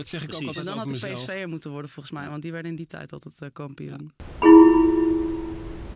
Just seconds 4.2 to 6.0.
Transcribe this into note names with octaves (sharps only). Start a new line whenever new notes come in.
E4 F4 G#4 B5